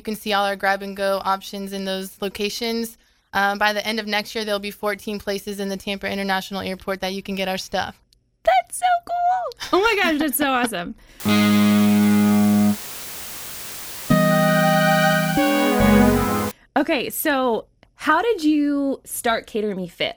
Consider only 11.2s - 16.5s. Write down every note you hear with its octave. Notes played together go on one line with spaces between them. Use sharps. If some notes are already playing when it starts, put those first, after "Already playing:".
G#2 G#3
E3 G3 B3 D#5 G5 F#6
G#3 B3 D4 C#5
F#1 A#3 C#5
F2 G#2 C4 C6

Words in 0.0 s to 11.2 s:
can see all our grab and go options in those locations. Um, by the end of next year, there'll be 14 places in the Tampa International Airport that you can get our stuff. That's so cool. Oh my gosh, that's so awesome.